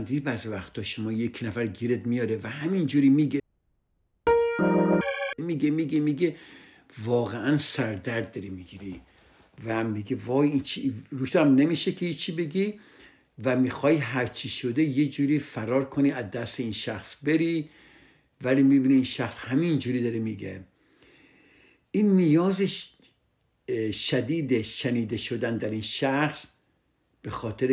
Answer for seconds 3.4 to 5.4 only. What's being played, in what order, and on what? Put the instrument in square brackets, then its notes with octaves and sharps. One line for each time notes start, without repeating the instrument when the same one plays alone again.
[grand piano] A#4
[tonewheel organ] F3 G3 D#4
C#5 G5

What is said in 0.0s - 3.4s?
دید بعضی وقتا شما یک نفر گیرت میاره و همینجوری میگه